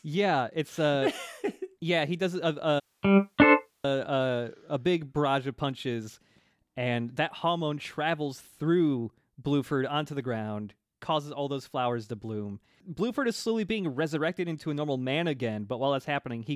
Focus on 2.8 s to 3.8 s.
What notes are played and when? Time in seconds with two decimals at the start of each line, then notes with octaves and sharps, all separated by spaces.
3.04 G3
3.40 D4 A4 C5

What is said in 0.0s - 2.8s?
Yeah, it's uh yeah, he does a a